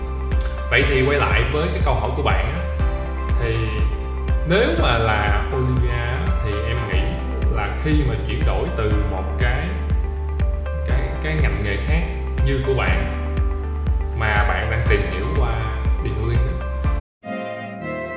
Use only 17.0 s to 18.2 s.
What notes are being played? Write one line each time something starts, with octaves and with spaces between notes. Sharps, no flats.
A2 G3 C4 D#5 F5
D#2 D#3 F4 C5 E5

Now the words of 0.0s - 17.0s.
vậy thì quay lại với cái câu hỏi của bạn á, thì nếu mà là Olivia thì em nghĩ là khi mà chuyển đổi từ một cái cái cái ngành nghề khác như của bạn mà bạn đang tìm hiểu qua detailing á,